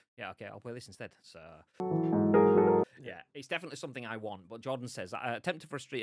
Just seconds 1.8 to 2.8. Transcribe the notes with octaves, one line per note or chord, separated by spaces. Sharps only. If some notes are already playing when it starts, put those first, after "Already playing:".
Already playing: F#3 A4
E3
G#2
F#3 G#4 A#4
F#3 A4
A#4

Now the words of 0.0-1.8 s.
yeah, okay, I'll play this instead. So